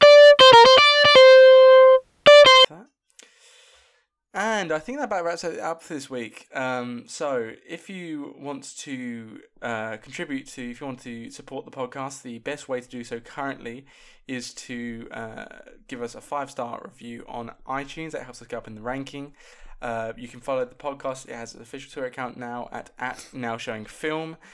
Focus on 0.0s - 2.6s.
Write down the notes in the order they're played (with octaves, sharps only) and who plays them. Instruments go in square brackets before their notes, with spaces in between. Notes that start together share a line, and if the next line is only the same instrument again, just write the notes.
[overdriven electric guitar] D5
C5
A#4
C5
D5
D5
C5
D5
C5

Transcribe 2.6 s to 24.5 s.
For that. And I think that about wraps it up for this week. Um, so if you want to uh, contribute to, if you want to support the podcast, the best way to do so currently is to uh, give us a five star review on iTunes. That helps us get up in the ranking. Uh, you can follow the podcast. It has an official Twitter account now at, at Now Showing Film.